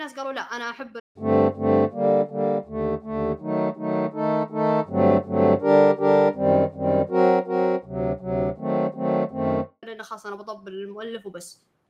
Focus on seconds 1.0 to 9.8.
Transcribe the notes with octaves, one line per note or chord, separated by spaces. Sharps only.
G2 D3 A3 C4
G2 D3 A3 C4
D3 G3 A#3
D3 G3 A#3
D#2 D3 A3
D#2 D3 A3
D#3 F#3 A3 D#4
D#3 F#3 A3 D#4
D#3 A3 D#4 A4
D#3 A3 D#4 A4
G2 D3 F#3 A3 C4
G2 D3 F#3 A3 C4
D3 G3 D4 G4 A#4
D3 G3 D4 G4 A#4
F#2 D#3 G3 C4
F#2 D#3 G3 C4
F#3 C4 F#4 A#4
F#3 C4 F#4 A#4
D2 C3 F#3
D2 C3 F#3
D#3 F#3 A3 C4
D#3 F#3 A3 C4
F#2 D#3 A3 C4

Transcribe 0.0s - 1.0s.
ناس قالوا لا أنا احبه